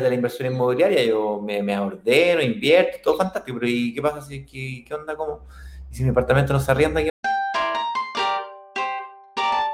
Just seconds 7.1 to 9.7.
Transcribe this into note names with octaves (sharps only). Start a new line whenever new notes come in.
G5
E4 A#4 D5 C6
A#5
C6
G4 A#4 D5
G4 C5
G4 A#4 D5 A#5
A5